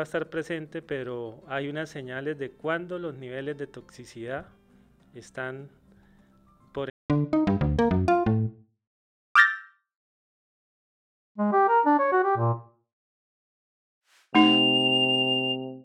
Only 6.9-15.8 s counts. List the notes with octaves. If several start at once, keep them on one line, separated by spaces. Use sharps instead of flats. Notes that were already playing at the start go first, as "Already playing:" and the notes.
D3
D#4
G2
D2
A#3
F#2
F4
A2
D6 E6 F6 G6 A6 A#6
G#3
G4
A#4
D4
C#5
F#4
G4
A#2
C3 A3 D#4 F7